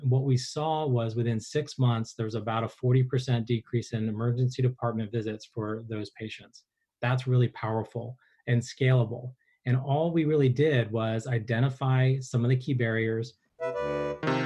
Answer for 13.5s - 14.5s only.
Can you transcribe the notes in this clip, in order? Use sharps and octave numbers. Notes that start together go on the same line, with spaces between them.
C3 B4 E5
D2 B4 D5
C3 D#3 F3